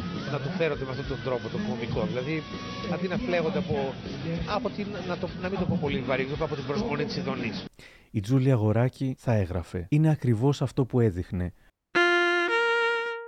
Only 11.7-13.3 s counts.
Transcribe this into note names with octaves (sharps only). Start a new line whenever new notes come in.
F4
A#4